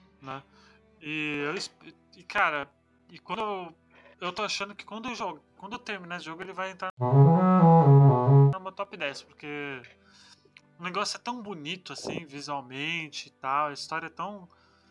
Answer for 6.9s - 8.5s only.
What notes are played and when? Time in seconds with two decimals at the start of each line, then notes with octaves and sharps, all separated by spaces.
7.00 B2
7.12 C#3
7.24 E3
7.35 F#3
7.60 E3
7.83 C#3
7.99 C#3
8.08 B2
8.26 C#3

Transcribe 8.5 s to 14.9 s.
no meu top 10, porque o negócio é tão bonito assim, visualmente e tal, a história é tão